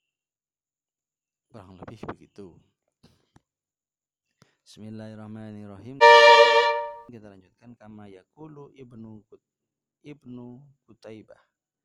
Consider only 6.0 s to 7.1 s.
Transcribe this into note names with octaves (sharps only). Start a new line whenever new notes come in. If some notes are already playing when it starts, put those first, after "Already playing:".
Already playing: A#4 D5